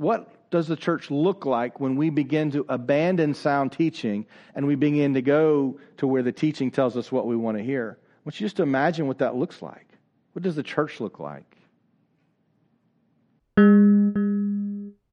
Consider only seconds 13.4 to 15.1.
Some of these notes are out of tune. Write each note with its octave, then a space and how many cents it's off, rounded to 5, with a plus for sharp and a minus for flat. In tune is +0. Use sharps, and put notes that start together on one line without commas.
G#3 -30
G#3 -40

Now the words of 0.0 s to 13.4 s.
What does the church look like when we begin to abandon sound teaching and we begin to go to where the teaching tells us what we want to hear? I want you just to imagine what that looks like. What does the church look like?